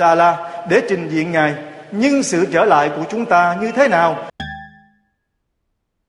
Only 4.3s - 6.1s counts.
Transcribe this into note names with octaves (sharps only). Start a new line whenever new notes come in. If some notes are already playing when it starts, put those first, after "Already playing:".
D#2 G#3 G5 G#6 A6